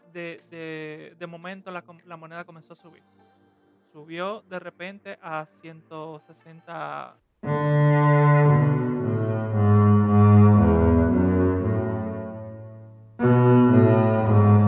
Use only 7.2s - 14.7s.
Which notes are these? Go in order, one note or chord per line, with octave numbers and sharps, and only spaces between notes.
D3
B2
A2
G#2
G#2
E2
F#2
A2
B2
A2
G#2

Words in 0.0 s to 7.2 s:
de, de, de momento la, la moneda comenzó a subir subió de repente a 160